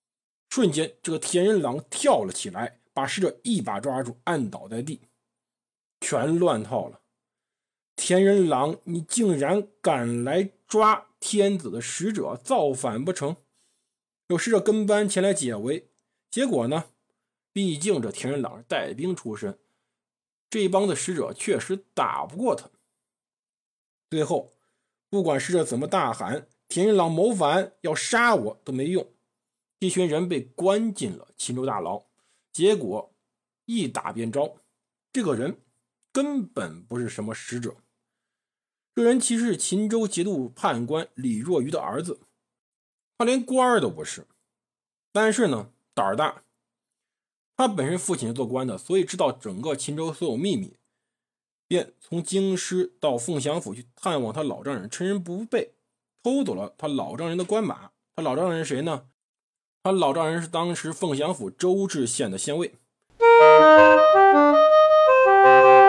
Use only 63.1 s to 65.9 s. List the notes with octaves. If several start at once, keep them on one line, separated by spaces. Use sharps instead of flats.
A#4
D#5
D#4
C5
D#5
G4
D4
D#5
D#5
D#5
C5
G4
C5
G4